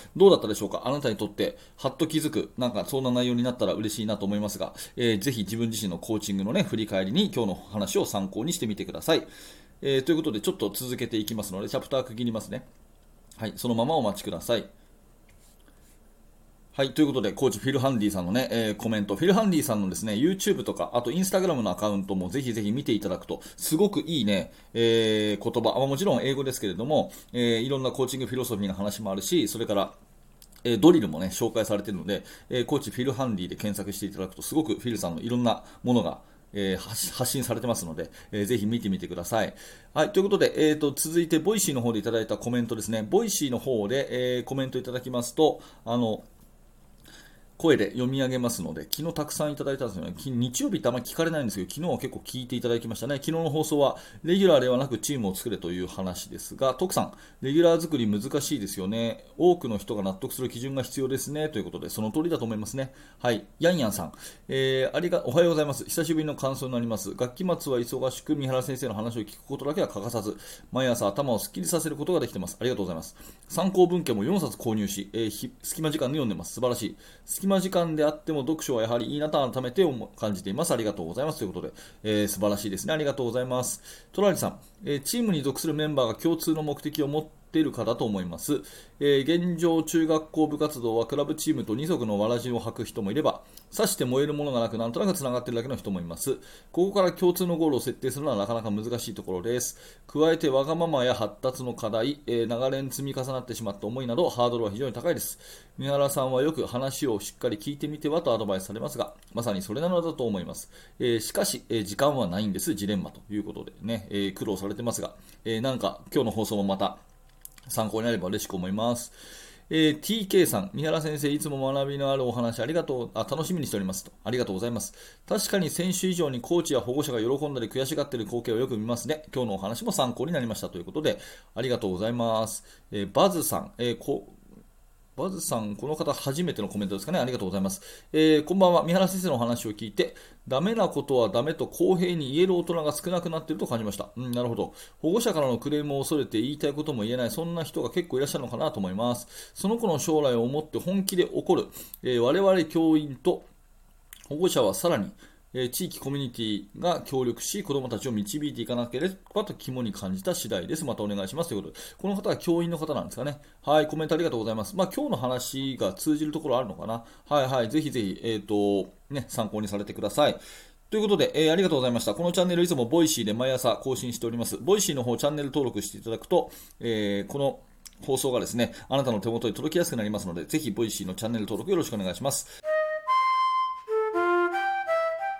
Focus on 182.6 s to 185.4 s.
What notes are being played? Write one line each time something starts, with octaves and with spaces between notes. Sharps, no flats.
D#5
C6
A4
F4
G5
E5
G5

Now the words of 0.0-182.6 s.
どうだったでしょうか？あなたにとって、はっと気づく、なんかそんな内容になったら嬉しいなと思いますが、えー、ぜひ自分自身のコーチングのね、振り返りに今日の話を参考にしてみてください。えー、ということで、ちょっと続けていきますので、チャプター区切りますね。はい、そのままお待ちください。はい。ということで、コーチフィル・ハンディさんのね、えー、コメント。フィル・ハンディさんのですね、YouTube とか、あと Instagram のアカウントもぜひぜひ見ていただくと、すごくいいね、えー、言葉、まあ、もちろん英語ですけれども、えー、いろんなコーチングフィロソフィーの話もあるし、それから、えドリルもね、紹介されているので、えコーチフィル・ハンディで検索していただくと、すごくフィルさんのいろんなものが、えー、発信されてますので、えー、ぜひ見てみてください。はい、ということで、えーと、続いて、ボイシーの方でいただいたコメントですね。ボイシーの方で、えー、コメントいただきますと、あの、声で読み上げますので、昨日たくさんいただいたんですよね。日曜日ってあんまり聞かれないんですけど、昨日は結構聞いていただきましたね。昨日の放送は、レギュラーではなくチームを作れという話ですが、徳さん、レギュラー作り難しいですよね。多くの人が納得する基準が必要ですね。ということで、その通りだと思いますね。はい。ヤンヤンさん、えー、ありが、おはようございます。久しぶりの感想になります。学期末は忙しく、三原先生の話を聞くことだけは欠かさず、毎朝頭をスッキリさせることができてます。ありがとうございます。参考文献も4冊購入し、えー、隙間時間で読んでます。素晴らしい。暇時間であっても読書はやはりいいなと改めて感じています。ありがとうございます。ということで、えー、素晴らしいですね。ありがとうございます。トラリさん、えー、チームに属するメンバーが共通の目的を持ってっているかだと思います。えー、現状、中学校部活動はクラブチームと二足のわらじを履く人もいれば、刺して燃えるものがなくなんとなく繋がっているだけの人もいます。ここから共通のゴールを設定するのはなかなか難しいところです。加えてわがままや発達の課題、えー、長年積み重なってしまった思いなど、ハードルは非常に高いです。三原さんはよく話をしっかり聞いてみてはとアドバイスされますが、まさにそれなのだと思います。えー、しかし、えー、時間はないんです、ジレンマということでね、えー、苦労されてますが、えなんか今日の放送もまた参考になれば嬉しく思います。えー、TK さん、三原先生、いつも学びのあるお話ありがとう、あ、楽しみにしておりますと。ありがとうございます。確かに選手以上にコーチや保護者が喜んだり悔しがっている光景をよく見ますね。今日のお話も参考になりましたということで、ありがとうございます。えー、バズさん、えー、こバズさん、この方初めてのコメントですかね。ありがとうございます。えー、こんばんは。三原先生のお話を聞いて、ダメなことはダメと公平に言える大人が少なくなっていると感じました。うん、なるほど。保護者からのクレームを恐れて言いたいことも言えない、そんな人が結構いらっしゃるのかなと思います。その子の将来を思って本気で怒る、えー、我々教員と保護者はさらに、え地域コミュニティが協力し、子供たちを導いていかなければと肝に感じた次第です。またお願いします。ということで、この方は教員の方なんですかね。はい、コメントありがとうございます。まあ、今日の話が通じるところあるのかな。はいはい、ぜひぜひ、えっ、ー、と、ね、参考にされてください。ということで、えー、ありがとうございました。このチャンネルいつもボイシーで毎朝更新しております。ボイシーの方チャンネル登録していただくと、えー、この放送がですね、あなたの手元に届きやすくなりますので、ぜひ、ボイシーのチャンネル登録よろしくお願いします。